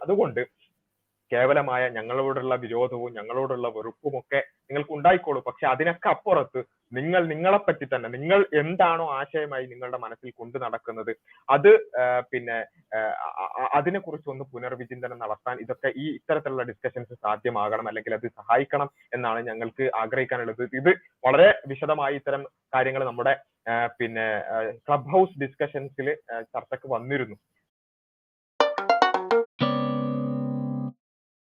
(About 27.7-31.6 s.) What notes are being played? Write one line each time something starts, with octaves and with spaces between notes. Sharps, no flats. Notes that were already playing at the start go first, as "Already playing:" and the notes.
D5
G3
F5
F#4
F#3
A#3
C#3 G#3 B3 C4 C#5 D5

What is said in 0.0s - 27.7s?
അതുകൊണ്ട് കേവലമായ ഞങ്ങളോടുള്ള വിരോധവും ഞങ്ങളോടുള്ള വെറുപ്പും ഒക്കെ നിങ്ങൾക്ക് ഉണ്ടായിക്കോളൂ പക്ഷെ അതിനൊക്കെ അപ്പുറത്ത് നിങ്ങൾ നിങ്ങളെപ്പറ്റി തന്നെ നിങ്ങൾ എന്താണോ ആശയമായി നിങ്ങളുടെ മനസ്സിൽ കൊണ്ടു നടക്കുന്നത് അത് പിന്നെ അതിനെ കുറിച്ച് ഒന്ന് പുനർവിചിന്തനം നടത്താൻ ഇതൊക്കെ ഈ ഇത്തരത്തിലുള്ള ഡിസ്കഷൻസ് സാധ്യമാകണം അല്ലെങ്കിൽ അത് സഹായിക്കണം എന്നാണ് ഞങ്ങൾക്ക് ആഗ്രഹിക്കാനുള്ളത്. ഇത് വളരെ വിശദമായി ഇത്തരം കാര്യങ്ങൾ നമ്മുടെ പിന്നെ ക്ലബ് ഹൗസ് ഡിസ്കഷൻസിൽ ചർച്ചക്ക് വന്നിരുന്നു.